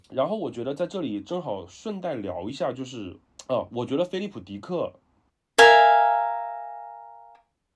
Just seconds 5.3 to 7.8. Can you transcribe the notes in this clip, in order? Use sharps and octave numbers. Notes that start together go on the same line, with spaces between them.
A#4 E5 F5 G#5